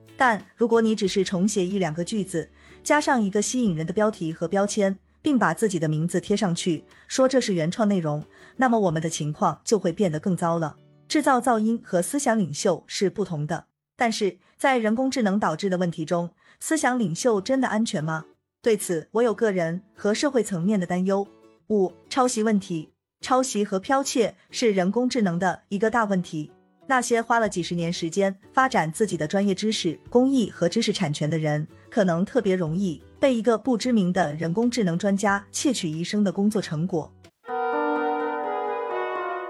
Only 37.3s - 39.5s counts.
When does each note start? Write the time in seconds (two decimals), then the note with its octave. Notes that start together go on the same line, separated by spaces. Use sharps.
37.48 B3 A#4
37.72 D4
37.96 B3
38.20 B3
38.43 G#4 A#4
38.67 B4
38.91 F#4 D#5
39.15 F4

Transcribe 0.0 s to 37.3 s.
但如果你只是重写一两个句子，加上一个吸引人的标题和标签，并把自己的名字贴上去，说这是原创内容，那么我们的情况就会变得更糟了。制造噪音和思想领袖是不同的，但是在人工智能导致的问题中，思想领袖真的安全吗？对此，我有个人和社会层面的担忧。五、抄袭问题，抄袭和剽窃是人工智能的一个大问题。那些花了几十年时间发展自己的专业知识、工艺和知识产权的人，可能特别容易被一个不知名的人工智能专家窃取一生的工作成果。